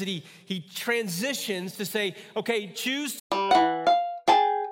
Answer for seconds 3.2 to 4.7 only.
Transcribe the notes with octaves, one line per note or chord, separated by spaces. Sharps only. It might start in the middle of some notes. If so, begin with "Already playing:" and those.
G3
E3 F#5
F5
G#4 G5 A5